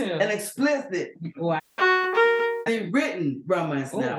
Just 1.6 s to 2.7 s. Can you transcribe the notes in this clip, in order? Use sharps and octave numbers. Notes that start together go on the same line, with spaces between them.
F#4
A#4